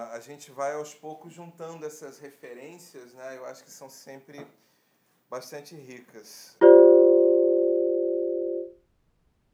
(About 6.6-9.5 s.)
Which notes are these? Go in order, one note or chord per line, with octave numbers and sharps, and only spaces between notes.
F4 G4 C5 D5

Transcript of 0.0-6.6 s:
a gente vai aos poucos juntando essas referências, né? Eu acho que são sempre bastante ricas.